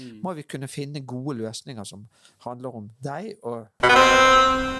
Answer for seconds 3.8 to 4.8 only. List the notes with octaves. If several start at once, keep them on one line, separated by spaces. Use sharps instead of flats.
B2
B3
C4